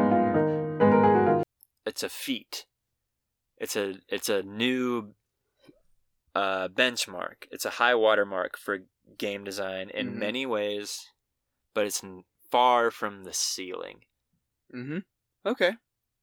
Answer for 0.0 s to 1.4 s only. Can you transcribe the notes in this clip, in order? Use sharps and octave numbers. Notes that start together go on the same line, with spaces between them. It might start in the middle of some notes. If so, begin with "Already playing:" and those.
Already playing: A#2 G#3 B3 D#4 F4
F4
D#3 D#4
G#3 B3 B4
A#4
G#4
F#4
D#3 F4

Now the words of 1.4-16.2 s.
It's a feat. It's a it's a new uh, benchmark. It's a high watermark for game design in Mhm. many ways, but it's far from the ceiling. Mm-hmm. Okay.